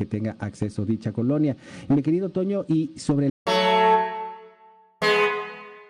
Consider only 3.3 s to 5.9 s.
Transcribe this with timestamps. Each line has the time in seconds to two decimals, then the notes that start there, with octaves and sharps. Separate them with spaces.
3.47 F#3 A3
5.02 G#3 B3